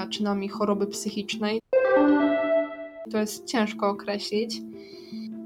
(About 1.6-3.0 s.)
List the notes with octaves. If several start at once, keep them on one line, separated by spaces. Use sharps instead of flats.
C5
G4
D4
D4
E5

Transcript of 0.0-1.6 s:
a czynami choroby psychicznej.